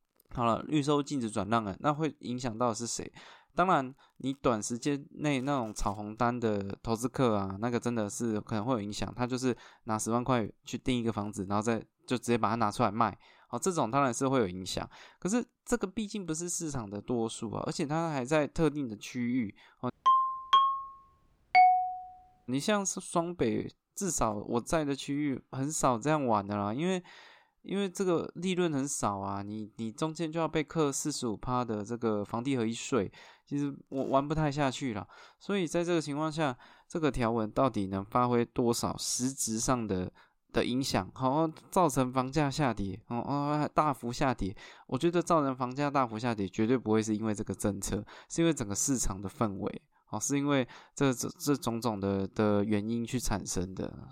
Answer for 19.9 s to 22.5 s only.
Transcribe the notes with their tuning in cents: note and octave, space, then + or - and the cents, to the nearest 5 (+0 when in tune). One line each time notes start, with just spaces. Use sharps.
C6 +10
C#6 -40
F#5 -10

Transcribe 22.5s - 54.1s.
你像是双北，至少我在的区域很少这样玩的啦，因为。因为这个利润很少啊，你你中间就要被扣四十五趴的这个房地合一税，其实我玩不太下去了。所以在这个情况下，这个条文到底能发挥多少实质上的的影响，好造成房价下跌，哦哦大幅下跌？我觉得造成房价大幅下跌，绝对不会是因为这个政策，是因为整个市场的氛围，哦，是因为这这这种种的的原因去产生的。